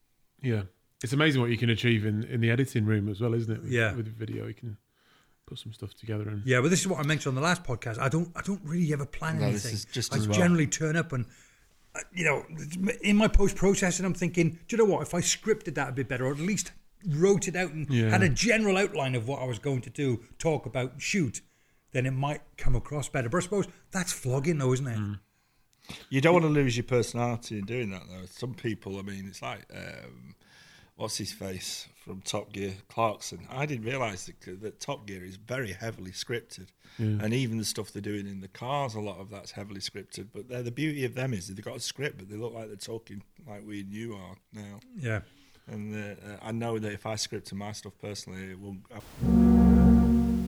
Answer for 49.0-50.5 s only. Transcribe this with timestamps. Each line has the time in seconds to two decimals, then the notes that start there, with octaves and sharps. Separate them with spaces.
49.21 C#2 F#3 A#3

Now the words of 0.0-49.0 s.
Yeah, it's amazing what you can achieve in, in the editing room as well, isn't it? With, Yeah. with video, you can put some stuff together and Yeah, but this is what I mentioned on the last podcast. I don't, I don't really ever plan No, this anything. is just I as well. generally turn up and, uh, you know, in my post processing, I'm thinking, do you know what? If I scripted that a bit better, or at least wrote it out and Yeah. had a general outline of what I was going to do, talk about, shoot, then it might come across better. But I suppose that's vlogging, though, isn't it? Mm. You don't want to lose your personality in doing that, though. Some people, I mean, it's like, um, what's his face from Top Gear, Clarkson. I didn't realise that, that Top Gear is very heavily scripted, and even the stuff they're doing in the cars, a lot of that's heavily scripted. But they're, the beauty of them is they've got a script, but they look like they're talking like we and you are now. Yeah. And uh, uh, I know that if I scripted my stuff personally, it won't, I